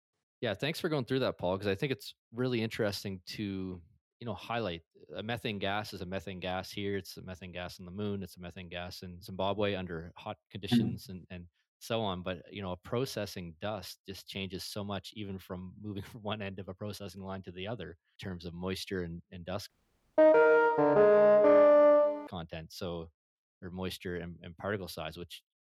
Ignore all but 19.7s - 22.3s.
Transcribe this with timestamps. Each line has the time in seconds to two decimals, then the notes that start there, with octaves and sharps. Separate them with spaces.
20.18 D#4
20.34 A#4
20.78 D3
20.96 G#3
21.44 D4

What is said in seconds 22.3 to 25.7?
content. So, or moisture and, and particle size, which